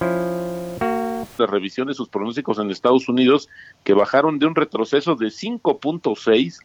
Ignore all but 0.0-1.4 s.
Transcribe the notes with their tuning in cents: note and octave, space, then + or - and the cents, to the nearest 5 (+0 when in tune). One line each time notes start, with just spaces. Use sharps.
F3 +0 C#4 +5 E4 +0
A#3 -25 F#4 +15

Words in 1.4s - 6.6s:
la revisión de sus pronósticos en Estados Unidos que bajaron de un retroceso de 5.6